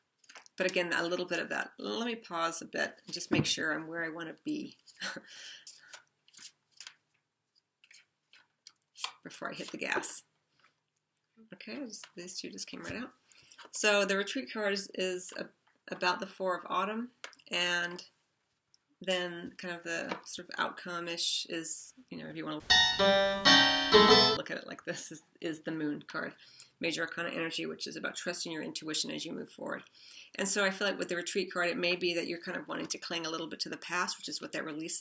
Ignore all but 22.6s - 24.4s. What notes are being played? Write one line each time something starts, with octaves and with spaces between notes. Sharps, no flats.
F#5 A5 A#5
G3
C#4 D#4 F#5 G5 A5
G#3 A3 E4
B3 A4 E5